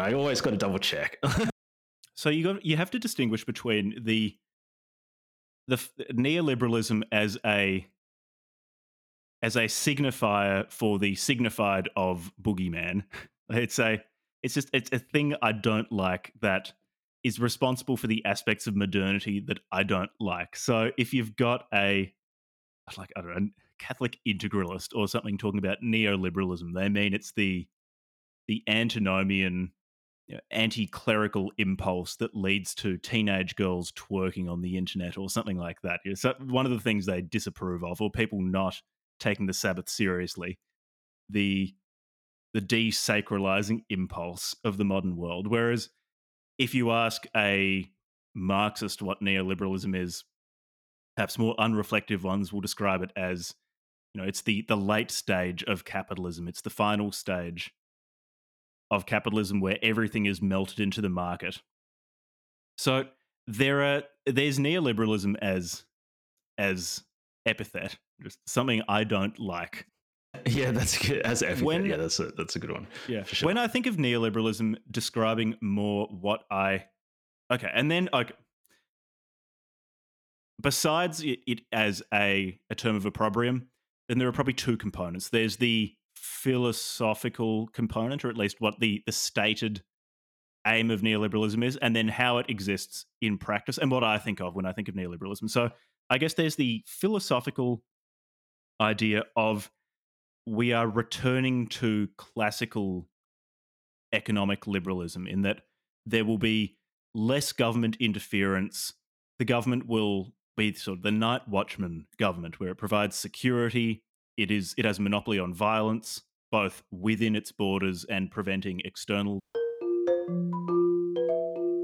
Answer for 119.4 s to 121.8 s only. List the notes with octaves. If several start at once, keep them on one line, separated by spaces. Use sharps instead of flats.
A#4
F4
C5
F3
B5
F4
B4
E5
F4